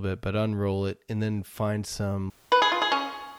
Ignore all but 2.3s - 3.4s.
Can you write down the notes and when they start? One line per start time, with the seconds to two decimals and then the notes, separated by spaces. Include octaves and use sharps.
2.52 B4
2.62 G#4
2.72 F4
2.82 G#4
2.92 C#4